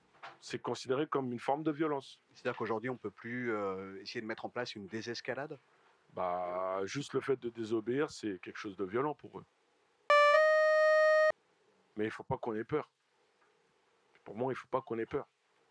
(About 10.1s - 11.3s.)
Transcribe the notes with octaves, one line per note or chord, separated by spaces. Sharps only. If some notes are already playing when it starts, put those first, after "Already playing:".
Already playing: D5
D#5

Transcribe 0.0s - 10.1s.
c'est considéré comme une forme de violence. C'est-à-dire qu'aujourd'hui, on peut plus euh, essayer de mettre en place une désescalade? Bah, juste le fait de désobéir, c'est quelque chose de violent pour eux.